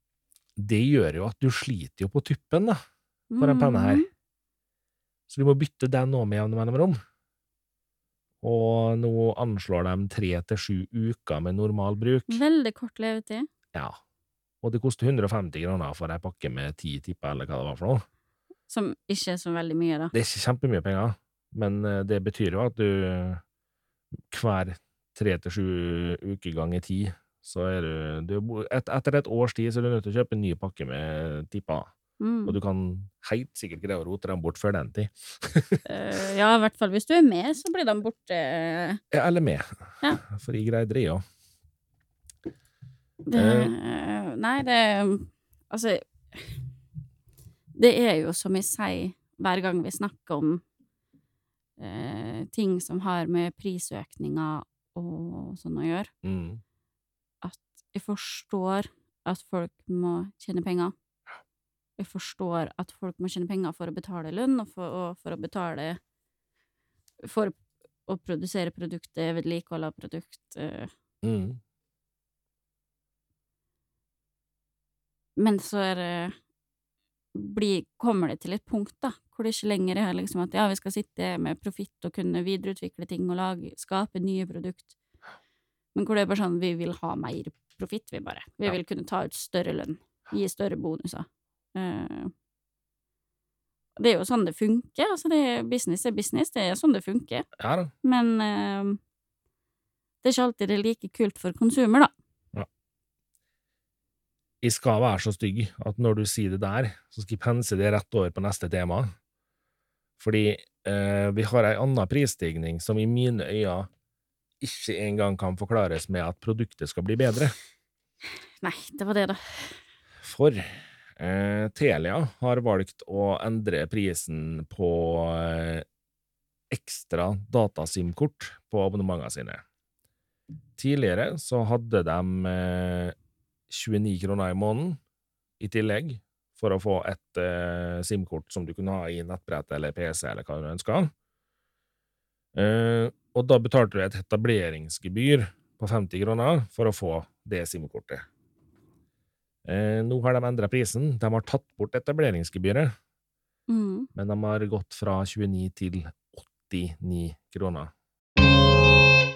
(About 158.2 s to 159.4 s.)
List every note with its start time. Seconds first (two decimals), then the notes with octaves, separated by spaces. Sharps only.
158.38 D#2 C#3 G3 C5